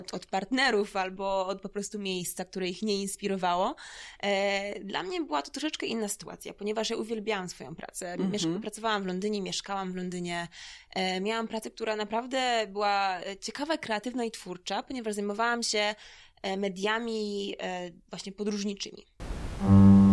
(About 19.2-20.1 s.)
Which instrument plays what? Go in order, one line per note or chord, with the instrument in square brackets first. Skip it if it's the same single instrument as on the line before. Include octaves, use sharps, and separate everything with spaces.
[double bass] G2